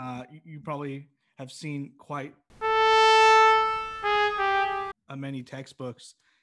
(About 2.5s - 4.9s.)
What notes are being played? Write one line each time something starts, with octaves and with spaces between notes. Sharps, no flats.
A4
G#4
G4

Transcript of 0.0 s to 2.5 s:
uh, you, you, probably have seen quite